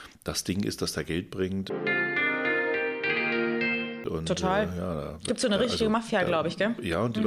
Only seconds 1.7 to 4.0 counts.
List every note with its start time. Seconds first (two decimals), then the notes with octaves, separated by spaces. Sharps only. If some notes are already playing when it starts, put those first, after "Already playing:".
Already playing: D3 F3 G#3 C4 G4
1.87 F4
2.16 C4 D4 D#4 A#4
2.45 F4
2.74 G4
3.03 D#3 A#3 F4 G4
3.10 G#4
3.17 G4
3.32 A#4
3.61 C5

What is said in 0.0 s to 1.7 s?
das Ding ist, das da Geld bringt.